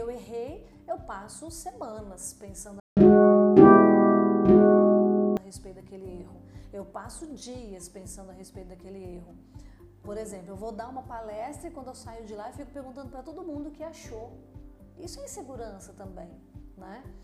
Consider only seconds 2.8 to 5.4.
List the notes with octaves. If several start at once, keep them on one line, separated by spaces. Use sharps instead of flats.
G#3 F#4
G#3 B3 E4 G4
G#3 F#4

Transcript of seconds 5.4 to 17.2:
a respeito daquele erro, eu passo dias pensando a respeito daquele erro. Por exemplo, eu vou dar uma palestra e quando eu saio de lá eu fico perguntando para todo mundo o que achou. Isso é insegurança também né?